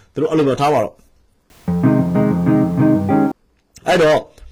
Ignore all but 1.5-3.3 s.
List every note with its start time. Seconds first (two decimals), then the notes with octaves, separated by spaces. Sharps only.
1.68 F2
1.83 C3 D#3 G#3 D#4
1.99 F2
2.15 C3 D#3 G#3 D#4
2.31 F2
2.46 C3 D#3 G#3 D#4
2.62 F2
2.77 C3 D#3 G#3 D#4
2.93 G2
3.09 D#3 G#3 C#4 G4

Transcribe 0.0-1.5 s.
သူတို့အဲ့လိုပြောထားပါတော့